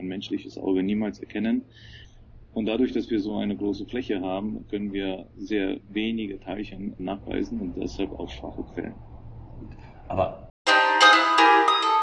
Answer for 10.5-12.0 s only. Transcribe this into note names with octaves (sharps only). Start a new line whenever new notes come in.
D4 D#4 G4 C5
G#4 C5 F5 D#6
E4 F#6
E4 G4 G#4 A#4
D#6
A4